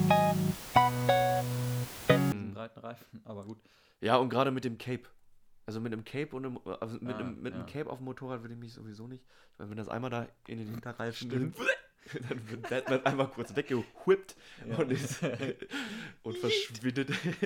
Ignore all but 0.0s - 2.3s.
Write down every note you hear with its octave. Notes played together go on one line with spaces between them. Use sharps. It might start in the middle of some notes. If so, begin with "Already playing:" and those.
Already playing: G#2 D#3 F#3
D#5 G#5
B2 B3 F#5 B5
C#5 F#5
C#3 F#3 C#4 B4 D#5